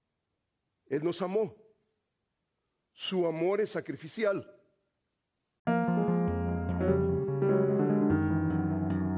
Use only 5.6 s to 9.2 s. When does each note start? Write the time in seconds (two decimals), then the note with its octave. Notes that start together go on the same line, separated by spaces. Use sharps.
5.67 F3 A#3
5.88 F3
5.97 G#3
6.08 F3
6.27 F2
6.48 G#3
6.68 F2
6.80 F#3
6.88 C#3 G3
7.09 C#3
7.28 C#3
7.42 G3
7.49 F#3 G#3
7.69 G#3
7.79 D3
7.90 G#3
8.01 D3
8.09 F#2 D#3
8.30 E3
8.50 F#2
8.70 E3
8.90 F#2